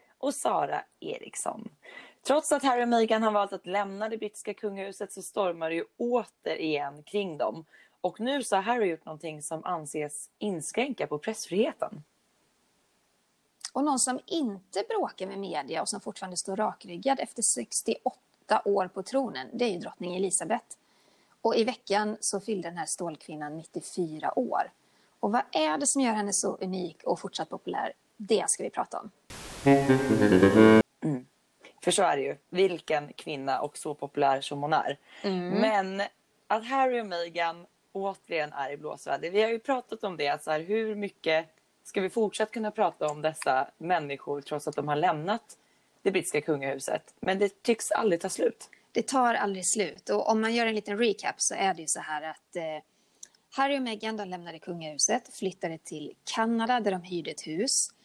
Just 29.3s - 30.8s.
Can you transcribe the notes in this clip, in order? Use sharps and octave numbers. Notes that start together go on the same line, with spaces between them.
C#3
C3
A2
G#2
F#2
G2
A2